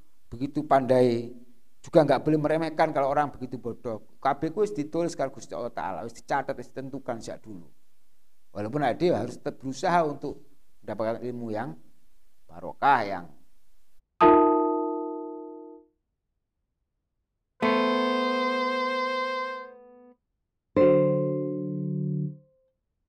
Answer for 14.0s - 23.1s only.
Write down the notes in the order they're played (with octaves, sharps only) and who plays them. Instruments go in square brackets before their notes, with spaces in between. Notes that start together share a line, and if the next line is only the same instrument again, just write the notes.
[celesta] D#4 F4 A#4 E5 A5 D#6
[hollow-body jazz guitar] A3 B3 [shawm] C5
[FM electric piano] D3 F#3 [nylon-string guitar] C5